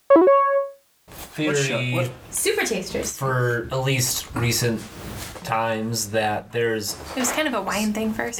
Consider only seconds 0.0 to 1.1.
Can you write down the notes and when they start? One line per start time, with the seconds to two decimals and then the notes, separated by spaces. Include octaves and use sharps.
0.10 C#5
0.16 E4
0.21 F#4
0.27 C#5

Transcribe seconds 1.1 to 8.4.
theory show? What- Super Tasters. for at least recent times that there's It was kind of a wine thing first.